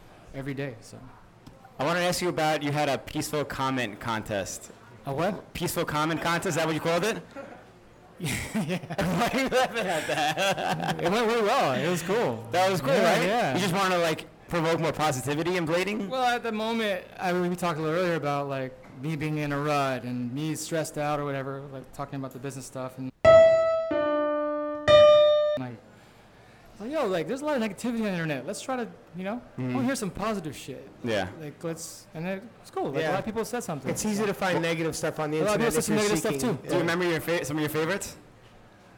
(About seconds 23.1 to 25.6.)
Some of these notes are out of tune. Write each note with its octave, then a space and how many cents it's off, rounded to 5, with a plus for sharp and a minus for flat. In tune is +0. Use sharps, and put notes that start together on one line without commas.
E5 -20
D4 +20
D5 +30